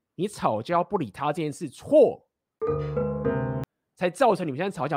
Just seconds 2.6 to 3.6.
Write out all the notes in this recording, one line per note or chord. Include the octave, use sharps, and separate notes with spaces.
A4
D2 A#4
G#3 B4
C3 A#4